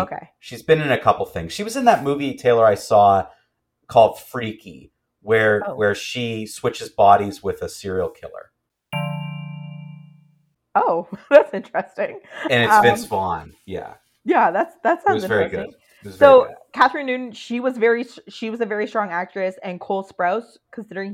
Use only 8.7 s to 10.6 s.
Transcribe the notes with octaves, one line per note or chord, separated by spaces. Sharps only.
D3 F3 D7 F7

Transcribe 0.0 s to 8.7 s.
Okay. She's been in a couple things. She was in that movie Taylor I saw called Freaky, where Oh. where she switches bodies with a serial killer,